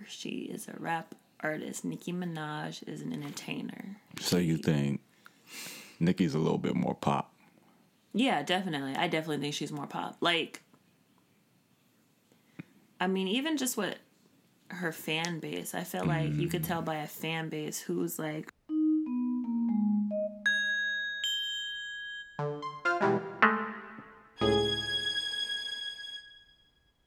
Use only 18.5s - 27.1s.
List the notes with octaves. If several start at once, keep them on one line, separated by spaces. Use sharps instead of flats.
D#4
B3
A#3
G#3
D#5
G#6
G7
D3
C6
F4 C5 F5 F6
B2 E3 G3 G#3
G#3 A3
C#2 A2 G#4 G#6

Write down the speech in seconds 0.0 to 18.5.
She is a rap artist. Nicki Minaj is an entertainer. so you think Nicki's a little bit more pop? Yeah, definitely. I definitely think she's more pop. Like, I mean, even just what her fan base, I feel like you could tell by a fan base who's like